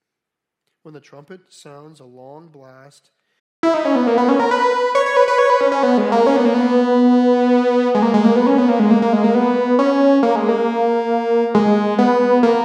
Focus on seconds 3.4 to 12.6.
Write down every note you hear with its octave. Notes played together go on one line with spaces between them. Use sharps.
E4
D#4
C#4
B3
A#3
B3
C#4
A#4
B4
C#5
C#5
B4
B4
C#5
B4
C#4
C#4
B3
G#3
A#3
C#4
B3
A#3
B3
G#3
A#3
G#3
A#3
B3
C#4
B3
A#3
G#3
A#3
A#3
G#3
A#3
B3
C#4
A#3
G#3
A#3
G#3
B3
A#3